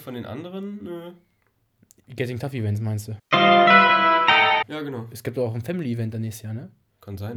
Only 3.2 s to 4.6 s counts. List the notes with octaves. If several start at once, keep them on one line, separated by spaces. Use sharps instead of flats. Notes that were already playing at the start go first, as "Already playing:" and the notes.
G3 F4 C5 D#5
B4 E5
E4
A4 D#5 G5 A#5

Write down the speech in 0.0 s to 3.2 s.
Von den anderen. Äh, Getting Tough Events meinst du?